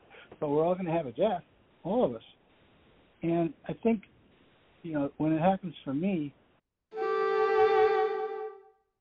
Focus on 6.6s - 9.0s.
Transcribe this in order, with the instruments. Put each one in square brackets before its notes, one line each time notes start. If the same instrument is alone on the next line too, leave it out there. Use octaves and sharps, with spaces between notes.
[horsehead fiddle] G4 A4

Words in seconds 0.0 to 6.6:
but we're all going to have a death, all of us. And I think, you know, when it happens for me,